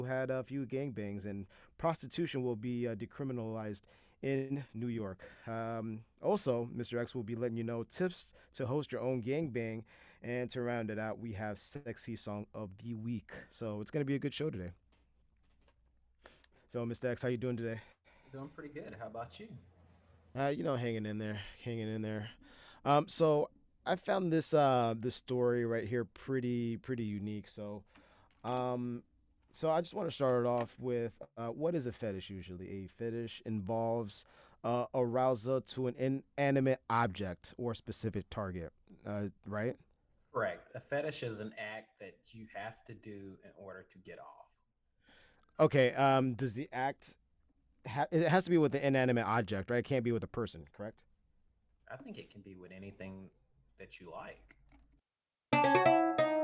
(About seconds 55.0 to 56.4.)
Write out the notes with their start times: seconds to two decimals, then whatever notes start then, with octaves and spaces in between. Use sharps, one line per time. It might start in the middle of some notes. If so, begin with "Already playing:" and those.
55.53 D4
55.64 C#4
55.75 F#4
55.86 E4
56.18 D#4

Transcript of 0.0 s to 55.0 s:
had a few gangbangs, and prostitution will be uh, decriminalized in New York. Um, also, Mr. X will be letting you know tips to host your own gangbang. And to round it out, we have Sexy Song of the Week. So it's going to be a good show today. So, Mr. X, how you doing today? Doing pretty good. How about you? Uh, you know, hanging in there, hanging in there. Um, so I found this uh this story right here pretty pretty unique. So, um, so I just want to start it off with uh, what is a fetish usually? A fetish involves uh, arousal to an inanimate object or specific target, uh, right? Correct. A fetish is an act that you have to do in order to get off. Okay. Um, does the act ha- it has to be with an inanimate object, right? It can't be with a person, correct? I think it can be with anything that you like.